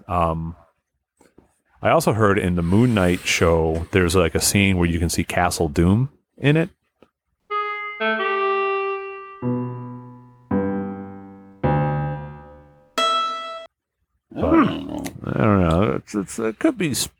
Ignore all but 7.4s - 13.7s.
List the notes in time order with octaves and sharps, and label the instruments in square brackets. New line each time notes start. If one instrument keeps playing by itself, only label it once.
[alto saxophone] G#4
A3
G4
[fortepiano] B2
G2
D2
[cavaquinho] E5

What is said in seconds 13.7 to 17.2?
I don't know. I don't know. It's, it's it could be